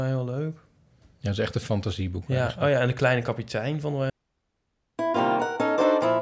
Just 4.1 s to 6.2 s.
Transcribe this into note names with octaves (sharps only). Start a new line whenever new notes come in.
E4
C3 D#3 G3 A#3 F4
A#4 F#5
C#4 D#4 A4
D4 D#4 F#4 A4 C5 D5
A#2 F3 E4